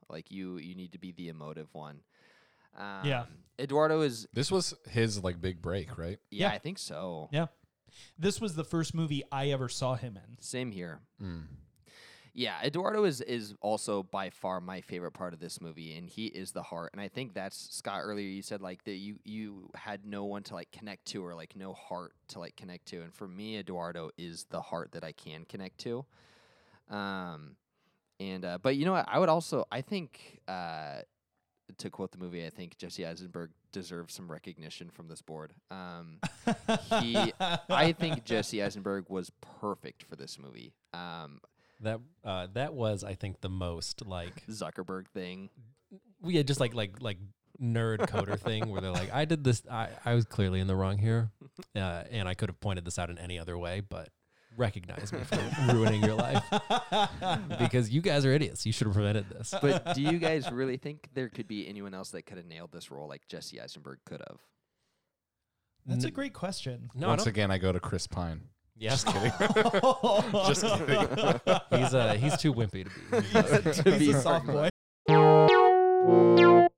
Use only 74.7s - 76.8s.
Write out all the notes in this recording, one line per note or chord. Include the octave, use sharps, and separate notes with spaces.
D#3 G#4 A#4
F#4
A#2 F3
F4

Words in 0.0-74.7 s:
Like you you need to be the emotive one." Um, Yeah. Eduardo is. This was his like big break, right? Yeah, Yeah. I think so. Yeah, this was the first movie I ever saw him in. Same here. Yeah, Eduardo is is also by far my favorite part of this movie, and he is the heart. And I think that's Scott. Earlier, you said like that you you had no one to like connect to, or like no heart to like connect to. And for me, Eduardo is the heart that I can connect to. Um, and uh, but you know what? I would also I think uh, to quote the movie, I think Jesse Eisenberg deserves some recognition from this board. Um, he, I think Jesse Eisenberg was perfect for this movie. Um, That uh, that was, I think, the most like Zuckerberg thing. we had just like like like nerd coder thing where they're like, I did this. I I was clearly in the wrong here, uh, and I could have pointed this out in any other way, but recognize me for ruining your life because you guys are idiots. You should have prevented this. But do you guys really think there could be anyone else that could have nailed this role like Jesse Eisenberg could have? That's a great question. No, Once don't. again, I go to Chris Pine. Yes, Just kidding. he's uh he's too wimpy to be. to be a Mark soft boy.